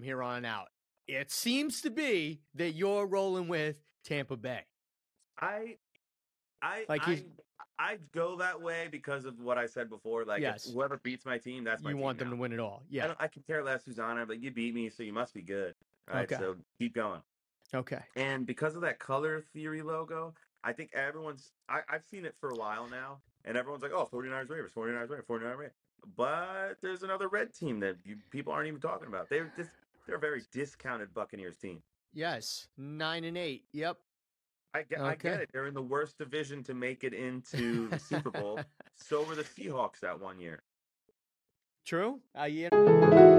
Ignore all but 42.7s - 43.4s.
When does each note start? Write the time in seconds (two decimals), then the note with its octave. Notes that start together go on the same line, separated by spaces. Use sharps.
42.72 G#3 G#4
42.87 E3 A4
43.02 G#2 G#4
43.12 E4
43.17 F#4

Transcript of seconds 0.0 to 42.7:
here on out. It seems to be that you're rolling with Tampa Bay. I, I, Like I, I go that way because of what I said before. Like, Yes. whoever beats my team, that's my You want them now. to win it all. I, Yeah. don't, I can care less who's on it, but you beat me, so you must be good. All right, Okay. so keep going. Okay. And because of that color theory logo, I think everyone's, I, I've seen it for a while now, and everyone's like, oh, 49ers Ravens, 49ers Ravens, 49ers Ravens. But there's another red team that you, people aren't even talking about. They're just, they're a very discounted Buccaneers team. Yes. Nine and eight. Yep. I get, I get it. They're in the worst division to make it into the Super Bowl. So were the Seahawks that one year. True. Uh, you